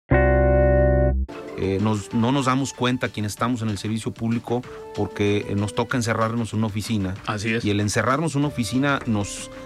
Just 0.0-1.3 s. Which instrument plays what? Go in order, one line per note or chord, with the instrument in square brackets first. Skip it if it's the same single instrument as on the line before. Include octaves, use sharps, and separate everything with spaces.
[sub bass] C2 [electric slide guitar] C3 F4 F#4 [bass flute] D5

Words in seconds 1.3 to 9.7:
eh, nos- no nos damos cuenta quienes estamos en el servicio público porque nos toca encerrarnos en una oficina. Así es. Y el encerrarnos en una oficina nos